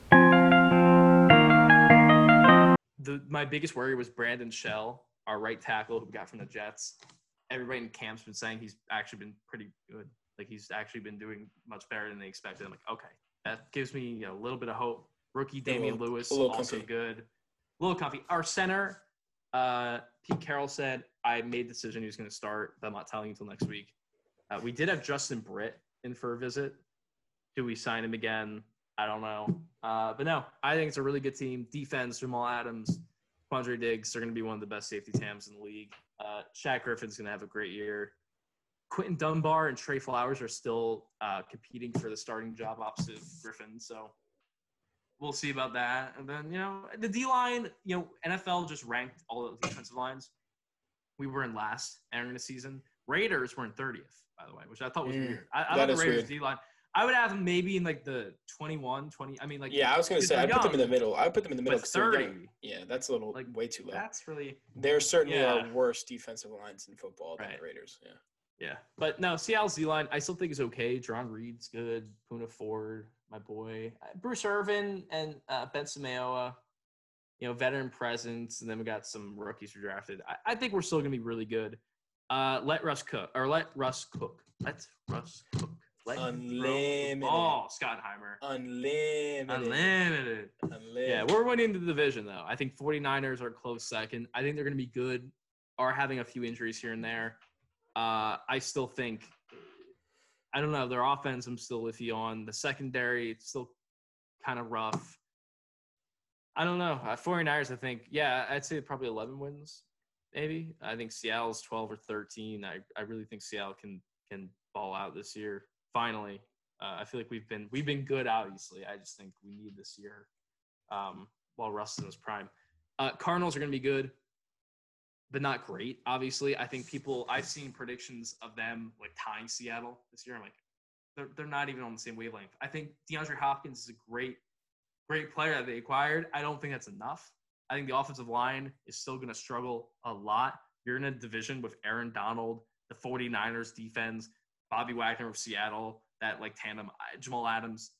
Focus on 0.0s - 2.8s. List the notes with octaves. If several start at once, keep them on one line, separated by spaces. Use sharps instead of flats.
F3 C4 G#5
F5
F5
F3 C4
D#3 A#3 F5
F5
G#5
D#3 A#3 F5
D#5
F5
C5
F3 C4 D#5